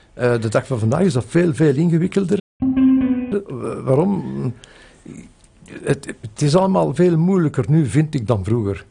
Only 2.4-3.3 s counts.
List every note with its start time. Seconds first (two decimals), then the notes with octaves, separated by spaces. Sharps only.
2.62 C4
2.77 C4
3.01 B3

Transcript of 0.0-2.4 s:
Uh, de dag van vandaag is dat veel, veel ingewikkelder.